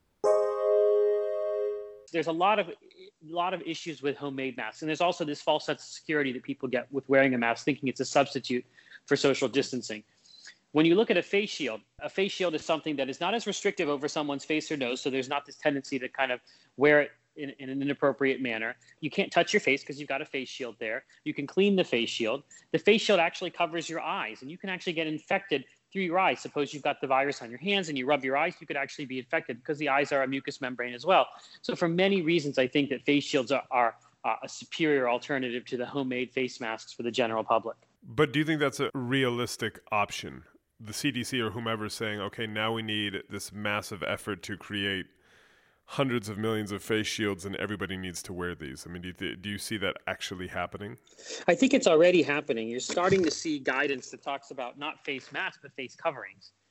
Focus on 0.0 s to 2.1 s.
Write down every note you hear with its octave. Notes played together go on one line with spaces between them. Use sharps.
G#4 C5 D#5 C#6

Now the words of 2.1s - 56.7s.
There's a lot of a lot of issues with homemade masks, and there's also this false sense of security that people get with wearing a mask, thinking it's a substitute for social distancing. When you look at a face shield, a face shield is something that is not as restrictive over someone's face or nose, so there's not this tendency to kind of wear it in, in an inappropriate manner. You can't touch your face because you've got a face shield there. You can clean the face shield. The face shield actually covers your eyes, and you can actually get infected through your eyes. Suppose you've got the virus on your hands and you rub your eyes, you could actually be infected because the eyes are a mucous membrane as well. So, for many reasons, I think that face shields are, are uh, a superior alternative to the homemade face masks for the general public. But do you think that's a realistic option? the CDC or whomever saying, okay, now we need this massive effort to create hundreds of millions of face shields and everybody needs to wear these. I mean, do you, th- do you see that actually happening? I think it's already happening. You're starting to see guidance that talks about not face masks, but face coverings.